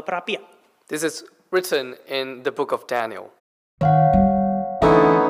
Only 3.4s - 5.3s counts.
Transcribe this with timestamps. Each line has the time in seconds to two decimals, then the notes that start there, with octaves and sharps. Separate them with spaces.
3.81 D#3 C#5 F5 F#5
4.13 G3 B3
4.82 D3 E3 A3 B3 C#4 D#4 E4